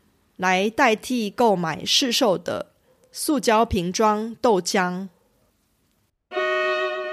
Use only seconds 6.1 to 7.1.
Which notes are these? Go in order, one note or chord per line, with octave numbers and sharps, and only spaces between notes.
F#4 D#5